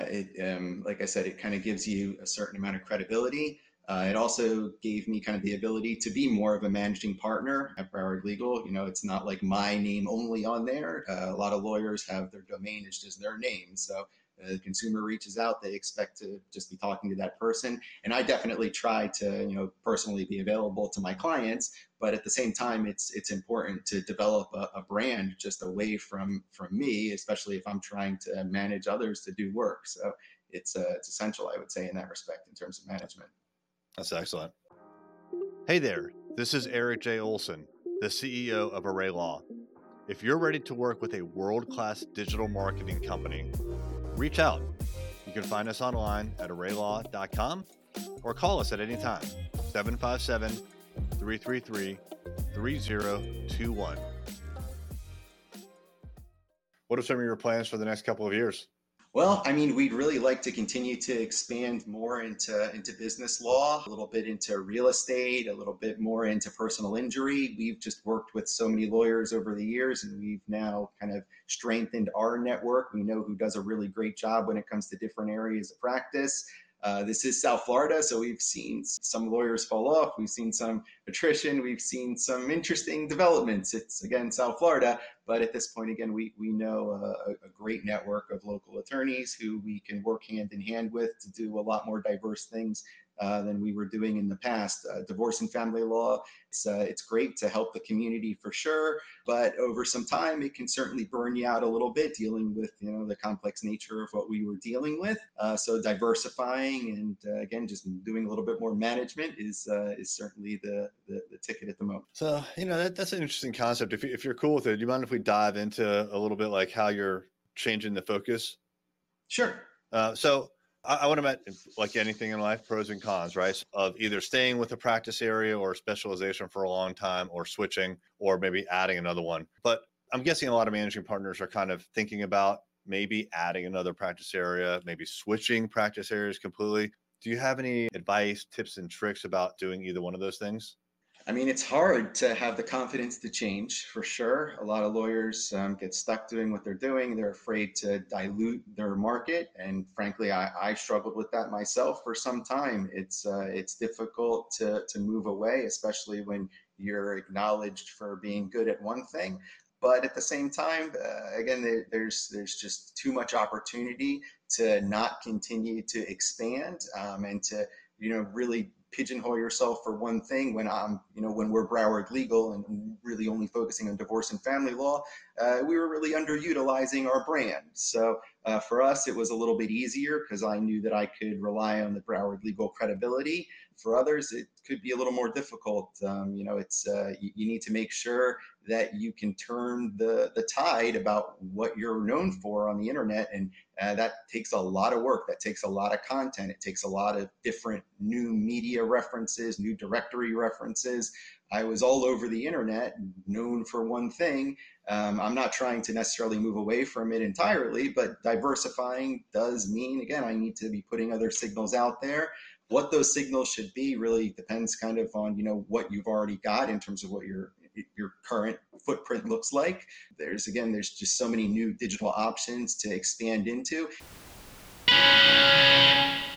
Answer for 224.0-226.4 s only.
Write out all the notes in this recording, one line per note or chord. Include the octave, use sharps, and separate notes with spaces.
C#4 B4